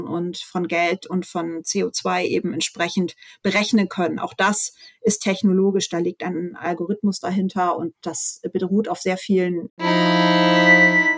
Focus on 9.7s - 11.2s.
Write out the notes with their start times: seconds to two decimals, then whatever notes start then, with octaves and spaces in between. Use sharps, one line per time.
9.81 F3 D#4 E4
10.53 B6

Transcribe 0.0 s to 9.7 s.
und von Geld und von CO2 eben entsprechend berechnen können. Auch das ist technologisch, da liegt ein Algorithmus dahinter und das beruht auf sehr vielen